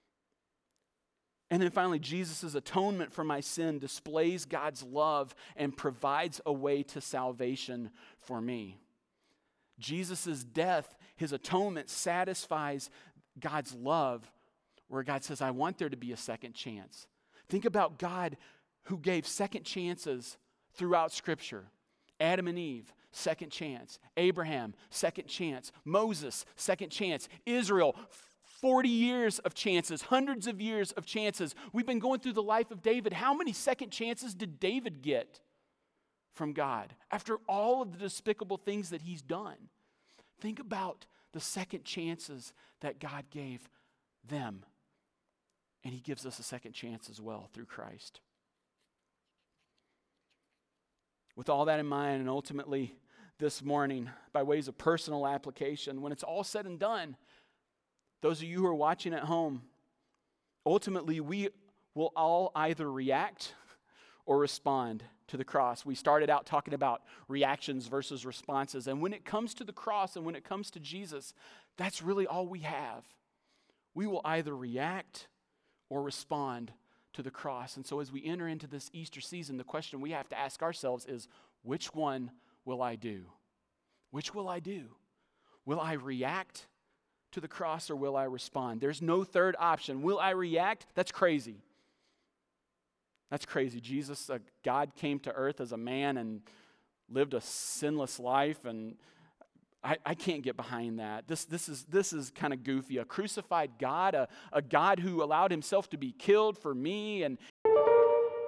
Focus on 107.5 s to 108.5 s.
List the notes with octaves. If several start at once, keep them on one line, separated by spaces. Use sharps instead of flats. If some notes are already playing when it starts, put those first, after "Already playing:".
A4
D5
A#4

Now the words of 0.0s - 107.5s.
And then finally, Jesus' atonement for my sin displays God's love and provides a way to salvation for me. Jesus' death, his atonement, satisfies God's love, where God says, I want there to be a second chance. Think about God who gave second chances throughout Scripture. Adam and Eve, second chance. Abraham, second chance. Moses, second chance. Israel, 40 years of chances, hundreds of years of chances. We've been going through the life of David. How many second chances did David get from God after all of the despicable things that he's done? Think about the second chances that God gave them. And he gives us a second chance as well through Christ. With all that in mind, and ultimately this morning, by ways of personal application, when it's all said and done, those of you who are watching at home, ultimately we will all either react or respond to the cross. We started out talking about reactions versus responses. And when it comes to the cross and when it comes to Jesus, that's really all we have. We will either react or respond to the cross. And so, as we enter into this Easter season, the question we have to ask ourselves is which one will I do? Which will I do? Will I react to the cross or will I respond? There's no third option. Will I react? That's crazy. That's crazy. Jesus, uh, God came to earth as a man and lived a sinless life and I, I can't get behind that. This, this is, this is kind of goofy. A crucified God, a, a God who allowed himself to be killed for me, and,